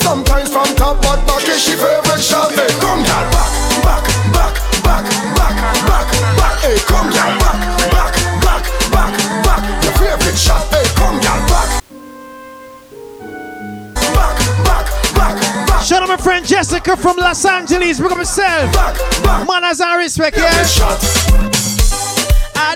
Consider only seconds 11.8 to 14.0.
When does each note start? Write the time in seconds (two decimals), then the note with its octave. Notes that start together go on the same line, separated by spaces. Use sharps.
11.91 B3 D4 C5
12.90 C#3 G#4 A#4
13.20 G2 A3 C#4 D#4 F4 A4 F#5
13.59 G#2 G#3